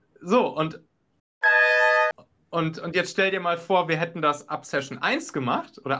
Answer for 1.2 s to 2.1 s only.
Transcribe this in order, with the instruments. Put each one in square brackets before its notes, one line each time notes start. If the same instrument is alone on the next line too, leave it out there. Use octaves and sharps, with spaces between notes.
[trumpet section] B4 D#5 [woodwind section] A5 [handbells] G#6